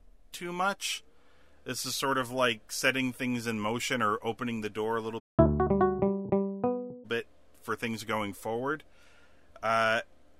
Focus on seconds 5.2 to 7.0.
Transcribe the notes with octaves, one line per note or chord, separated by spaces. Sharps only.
D2 E4
F#4
G3
F#4
G3
G3
B3